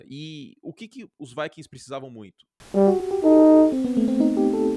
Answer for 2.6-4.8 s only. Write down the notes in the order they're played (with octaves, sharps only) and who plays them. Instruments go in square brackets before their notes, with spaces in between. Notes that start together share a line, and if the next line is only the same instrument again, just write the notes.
[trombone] G3 [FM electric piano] G4
[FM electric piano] F#4
F#4
G4
[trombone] D#4 [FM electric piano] A4
[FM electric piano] A4
C4
B3
A3
C4
D#4
G4
A4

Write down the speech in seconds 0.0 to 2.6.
E o que, que os Vikings precisavam muito?